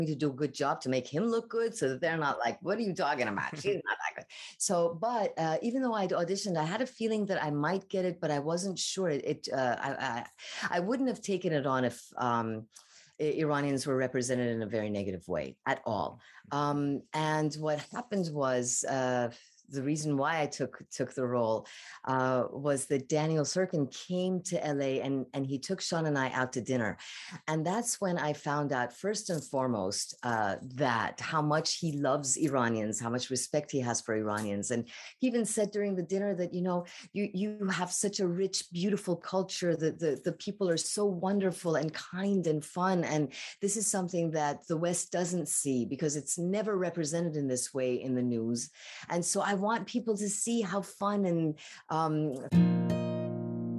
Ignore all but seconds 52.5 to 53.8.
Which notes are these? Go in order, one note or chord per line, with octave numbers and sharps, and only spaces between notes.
A#2 F3 A#3 D#4
D#5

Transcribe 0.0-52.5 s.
me to do a good job to make him look good, so that they're not like, "What are you talking about? She's not that good." So, but uh, even though I'd auditioned, I had a feeling that I might get it, but I wasn't sure. It, it uh, I, I, I wouldn't have taken it on if. Um, Iranians were represented in a very negative way at all. Um, and what happened was uh, the reason why I took took the role uh, was that Daniel Syrkin came to LA and and he took Shaun and I out to dinner, and that's when I found out first and foremost uh, that how much he loves Iranians, how much respect he has for Iranians, and he even said during the dinner that you know you you have such a rich, beautiful culture. that the the people are so wonderful and kind and fun, and this is something that the West doesn't see because it's never represented in this way in the news, and so I want people to see how fun and um,